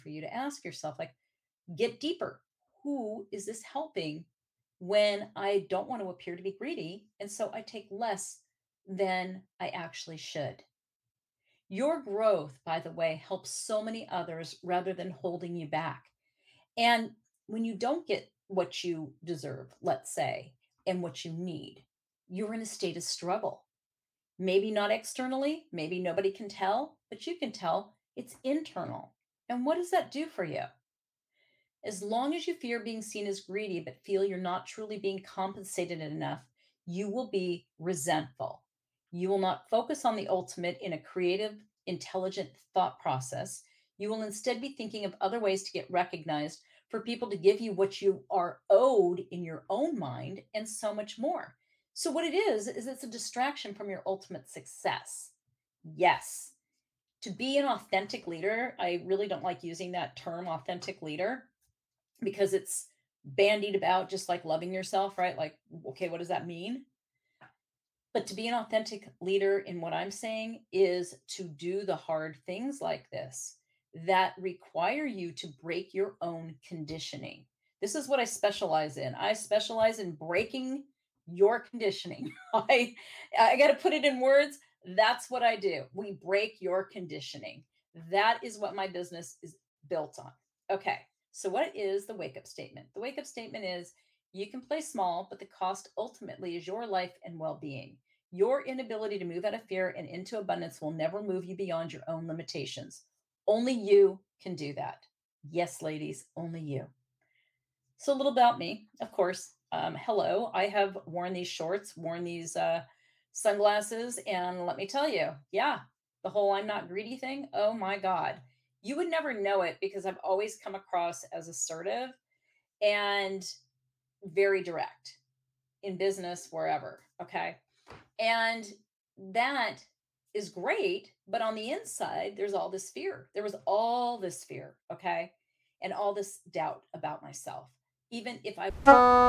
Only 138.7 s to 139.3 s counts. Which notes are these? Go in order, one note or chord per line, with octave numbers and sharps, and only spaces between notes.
C#4
B3